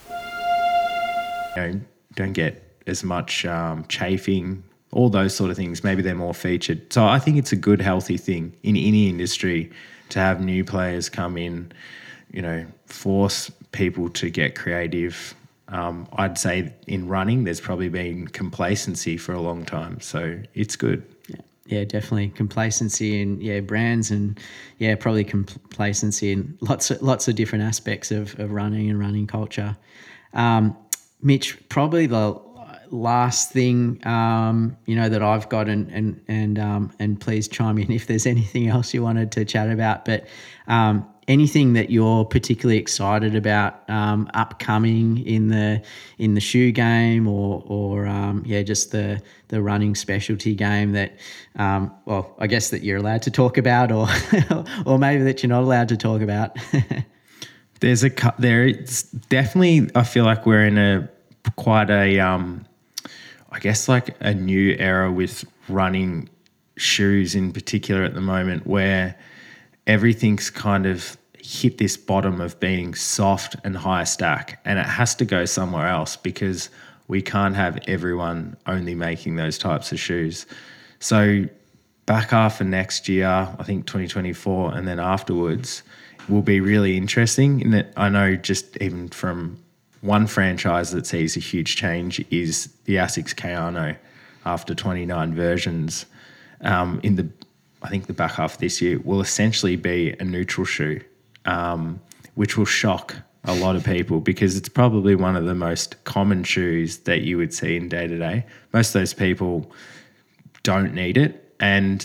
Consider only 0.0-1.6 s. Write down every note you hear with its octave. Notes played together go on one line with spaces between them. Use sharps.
F5